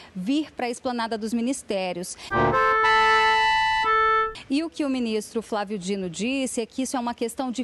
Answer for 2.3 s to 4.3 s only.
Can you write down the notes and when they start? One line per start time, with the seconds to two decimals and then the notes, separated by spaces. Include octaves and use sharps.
2.32 D2 A#2 G4
2.53 A4 C5
2.84 A5 B5
3.85 A4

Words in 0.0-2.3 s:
vir para a esplanada dos ministérios.